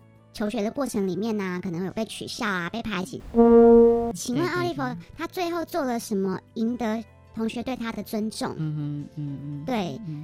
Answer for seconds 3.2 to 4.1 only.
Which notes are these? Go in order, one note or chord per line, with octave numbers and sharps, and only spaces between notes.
A#3